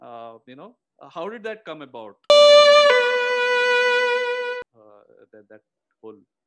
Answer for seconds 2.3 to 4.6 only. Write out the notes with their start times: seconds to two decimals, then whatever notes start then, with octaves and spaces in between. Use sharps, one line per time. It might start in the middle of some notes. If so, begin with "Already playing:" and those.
Already playing: D5
2.90 B4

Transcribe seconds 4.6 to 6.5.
Uh, that that whole